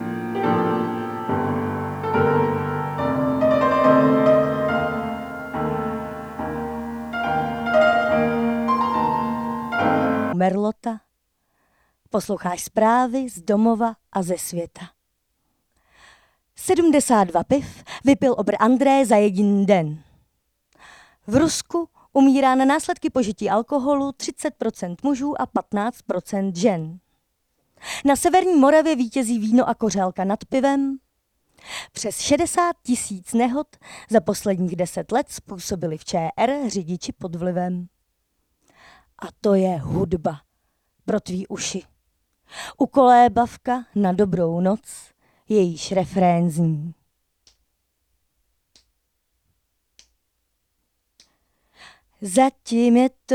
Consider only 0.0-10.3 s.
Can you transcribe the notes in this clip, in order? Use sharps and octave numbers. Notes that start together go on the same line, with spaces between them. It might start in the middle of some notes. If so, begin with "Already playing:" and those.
Already playing: A2 F3 A#3 D4
G4
A2 F3 A#3 D4 A4
G1 G2 D3 G3
A4
G1 G2 D3 G3 A#4
F1 F2 D3 A3 D5
D#5
D5
C5
D5
F1 F2 D3 A3 D#5
D#5
D#2 D#3 A3 F5
D#2 D#3 A3
D#2 D#3 A#3
F5
D#2 D#3 A#3 G5
F5
D#5
F5
D#2 D#3 A#3
C6
A#5
D#2 D#3 A#3 A5
F5
G2 D#3 A3 C4 D#4 G5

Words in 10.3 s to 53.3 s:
merlota. Posloucháš zprávy z domova a ze světa. 72 piv vypil obr André za jediný den. V Rusku Umírá na následky požití alkoholu 30% mužů a 15% žen. Na severní Moravě vítězí víno a kořálka nad pivem. Přes 60 tisíc nehod za posledních deset let způsobili v ČR řidiči pod vlivem. A to je hudba pro tvý uši. Ukolébavka na dobrou noc, jejíž refrén zní. Zatím je to